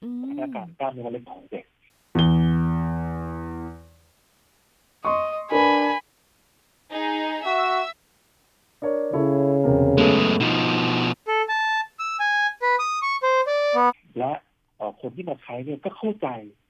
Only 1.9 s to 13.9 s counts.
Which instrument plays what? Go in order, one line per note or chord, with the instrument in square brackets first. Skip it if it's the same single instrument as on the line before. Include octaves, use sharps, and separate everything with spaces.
[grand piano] E2 G7
[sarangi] D#5 [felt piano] C6 C#6
[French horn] D4 [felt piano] A#4 B4 [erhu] G#5 [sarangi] B5
[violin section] D#4 G#4
[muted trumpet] F#4 [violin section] E5 E6
[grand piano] D4 A#4 C#5
[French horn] C#3 [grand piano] E4 A4 C#5
[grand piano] E1 C3 A#4
[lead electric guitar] F#2 G#3 [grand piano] A3 B3 A4
[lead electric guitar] B2 F3 [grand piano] D#4
[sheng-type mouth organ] A4
A5
E6
G#5
B4
D#6
C#6
C5
D5
B3